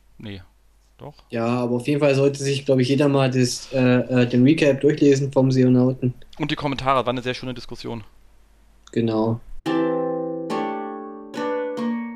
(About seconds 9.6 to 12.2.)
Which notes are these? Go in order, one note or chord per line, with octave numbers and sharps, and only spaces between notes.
E3 C4 G4 A5
A3 D4 G4 C#5
D4 B4 C#5
A#3 C#6